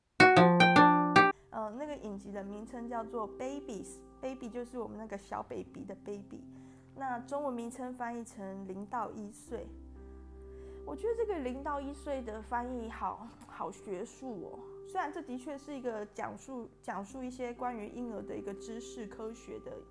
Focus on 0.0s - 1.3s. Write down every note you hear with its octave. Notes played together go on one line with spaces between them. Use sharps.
F#4
F3
G5
D4
G4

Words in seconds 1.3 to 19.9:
呃，那个影集的名称叫做 Babies，Baby 就是我们那个小 baby 的 baby，那中文名称翻译成零到一岁。我觉得这个零到一岁的翻译好好学术哦。虽然这的确是一个讲述讲述一些关于婴儿的一个知识科学的